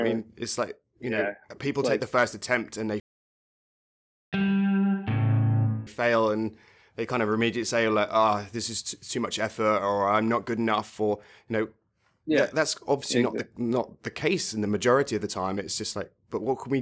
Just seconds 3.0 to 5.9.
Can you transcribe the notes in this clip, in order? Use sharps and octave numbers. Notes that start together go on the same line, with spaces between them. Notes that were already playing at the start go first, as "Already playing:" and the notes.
G3
A2 C#3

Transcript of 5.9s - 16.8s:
fail, and they kind of immediately say like, "Ah, oh, this is t- too much effort," or "I'm not good enough," or you know. Yeah, that's obviously not the not the case in the majority of the time. It's just like, but what can we?